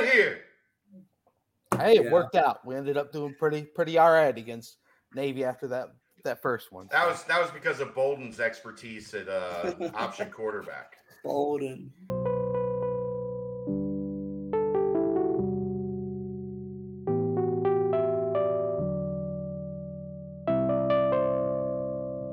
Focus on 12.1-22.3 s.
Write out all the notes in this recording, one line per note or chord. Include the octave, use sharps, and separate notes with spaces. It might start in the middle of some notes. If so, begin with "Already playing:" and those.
Already playing: C2 B2 F#3 C5
B4
B4
B4
D2 D3 G3 D4
A4
G4
E4
F#4
E2 C3 G3
A2 E3 B3 G4
F#4
G4
E5
D5
E2 D3 F#3
C2 C3 G3 C4 E4 E5
D5
D5
C5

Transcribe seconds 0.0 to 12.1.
of here. Hey, it Yeah. worked out. We ended up doing pretty pretty all right against Navy after that that first one. That was that was because of Bolden's expertise at uh, option quarterback. Bolden.